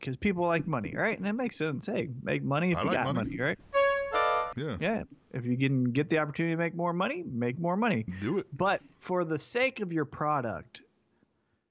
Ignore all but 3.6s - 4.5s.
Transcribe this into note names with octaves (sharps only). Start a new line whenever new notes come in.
C#5
A4 B4 D5 D#5 F5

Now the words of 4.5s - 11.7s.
Yeah. Yeah. If you can get the opportunity to make more money, make more money. Do it. But for the sake of your product,